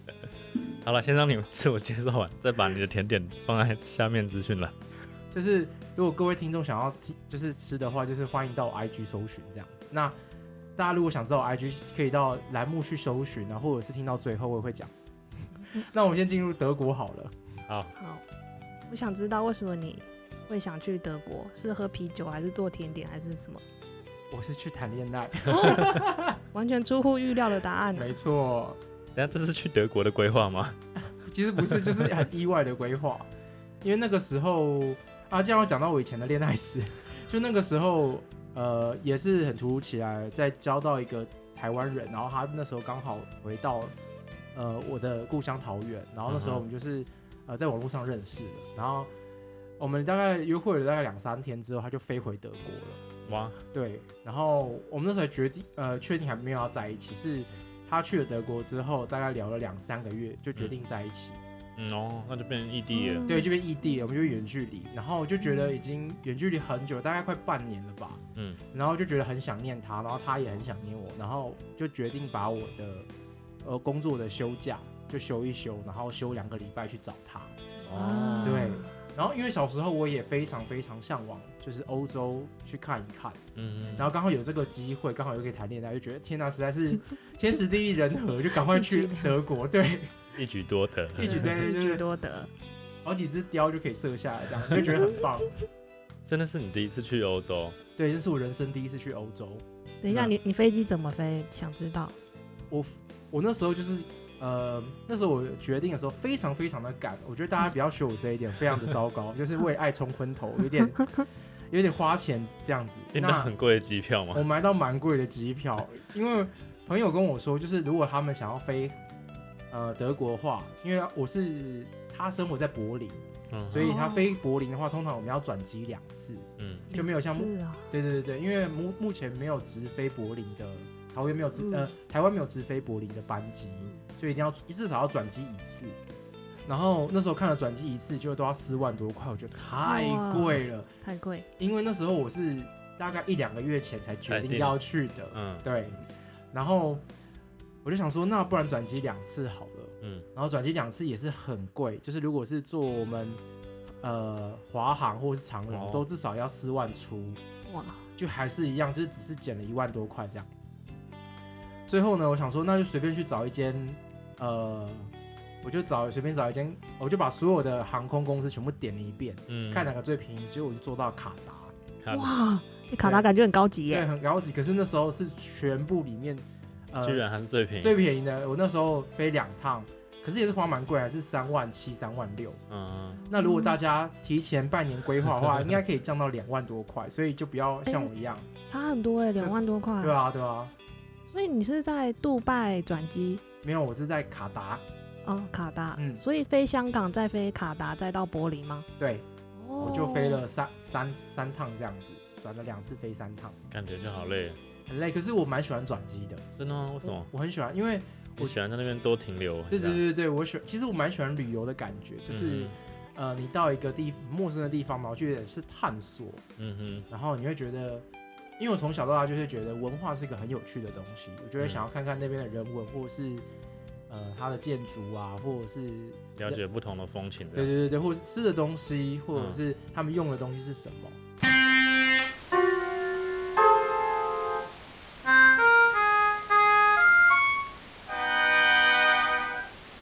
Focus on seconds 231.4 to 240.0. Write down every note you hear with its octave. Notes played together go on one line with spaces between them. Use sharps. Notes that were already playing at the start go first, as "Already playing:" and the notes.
C4
F4 F#4
G#4 A4 C5 A5
C4
A#4
G#4
G#4
F5
C#6
B3 D#4 B4 D#5 F#5 G5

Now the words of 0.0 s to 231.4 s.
好了，先让你们自我介绍完，再把你的甜点放在下面资讯栏。就是如果各位听众想要听，就是吃的话，就是欢迎到 IG 搜寻这样子。那 大家如果想知道 IG，可以到栏目去搜寻啊，或者是听到最后我也会讲。那我们先进入德国好了。好，好，我想知道为什么你会想去德国？是喝啤酒，还是做甜点，还是什么？我是去谈恋爱，完全出乎预料的答案。没错。等一下这是去德国的规划吗？其实不是，就是很意外的规划，因为那个时候啊，这样我讲到我以前的恋爱史，就那个时候呃也是很突如其来，在交到一个台湾人，然后他那时候刚好回到呃我的故乡桃园，然后那时候我们就是呃在网络上认识的，然后我们大概约会了大概两三天之后，他就飞回德国了。哇，对，然后我们那时候决定，呃，确定还没有要在一起，是他去了德国之后，大概聊了两三个月，就决定在一起。嗯哦，那就变成异地了。嗯对，就变异地了，我们就远距离，然后就觉得已经远距离很久，大概快半年了吧。嗯，然后就觉得很想念他，然后他也很想念我，然后就决定把我的呃工作的休假就休一休，然后休两个礼拜去找他。哦，对，然后因为小时候我也非常非常向往，就是欧洲去看一看，嗯嗯，然后刚好有这个机会，刚好又可以谈恋爱，就觉得天哪，实在是天时地利人和，就赶快去德国，对，一举多得。一举对，一举多得。好几只雕就可以射下来，这样就觉得很棒。真的是你第一次去欧洲？对，这是我人生第一次去欧洲。等一下，你你飞机怎么飞？想知道？我我那时候就是呃，那时候我决定的时候非常非常的赶，我觉得大家不要学我这一点，非常的糟糕，就是为爱冲昏头，有点有点花钱这样子。订到很贵的机票吗？我买到蛮贵的机票，因为朋友跟我说，就是如果他们想要飞呃德国话，因为我是他生活在柏林，嗯所以他哦飞柏林的话，通常我们要转机两次，嗯就没有像是啊，对对对对，因为目目前没有直飞柏林的，桃园没有直、嗯呃台湾没有直飞柏林的班机，所以一定要至少要转机一次。然后那时候看了转机一次就都要四万多块，我觉得太贵了。太贵。因为那时候我是大概一两个月前才决定要去的，嗯对。然后我就想说，那不然转机两次好了。嗯然后转机两次也是很贵，就是如果是坐我们呃华航或者是长荣，哦都至少要四万出。哇，就还是一样，就是只是减了一万多块这样。最后呢，我想说，那就随便去找一间，呃，我就找随便找一间，我就把所有的航空公司全部点了一遍，嗯，看哪个最便宜。结果我就做到卡达，哇，卡达感觉很高级对，耶。很高级。可是那时候是全部里面，呃，居然还是最便宜。最便宜的。我那时候飞两趟，可是也是花蛮贵，还是三万七、三万六。嗯那如果大家提前半年规划的话， 应该可以降到两万多块，所以就不要像我一样，差很多哎，两万多块。对啊，对啊。所以你是在杜拜转机没有，我是在卡达，哦，卡达。嗯所以飞香港，再飞卡达，再到柏林吗？对，哦我就飞了三三三趟这样子，转了两次飞三趟，感觉就好累。很累。可是我蛮喜欢转机的，真的吗？为什么？我很喜欢，因为我喜欢在那边多停留？对对对对对，我喜其实我蛮喜欢旅游的感觉，就是、呃，你到一个地陌生的地方嘛，我就有点是探索，嗯哼，然后你会觉得。因为我从小到大就是觉得文化是一个很有趣的东西，我就会嗯想要看看那边的人文，或者是呃它的建筑啊，或者是了解不同的风情。对对对对，或者是吃的东西，或者嗯是他们用的东西是什么，你